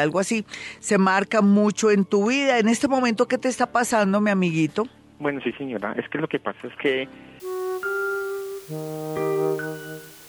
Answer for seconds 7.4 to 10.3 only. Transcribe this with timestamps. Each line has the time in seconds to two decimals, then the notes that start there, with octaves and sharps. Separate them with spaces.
7.41 F#4
7.83 G4 F6
8.68 D#3
9.17 G4
9.59 F#6